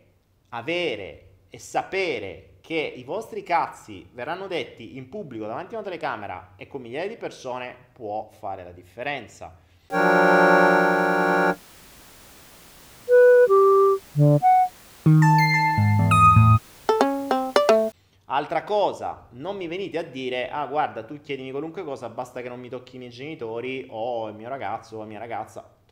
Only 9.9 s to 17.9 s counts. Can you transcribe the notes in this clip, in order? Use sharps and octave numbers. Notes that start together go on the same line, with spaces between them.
F3 F#3 D4 A#4 C#5 G5
B4
G4
D3
F#5
D#3
A5
C7
A5
G#2
E2
D#6
A2
A4
C#4
C4
D5
A3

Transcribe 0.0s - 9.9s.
avere e sapere che i vostri cazzi verranno detti in pubblico davanti a una telecamera e con migliaia di persone può fare la differenza.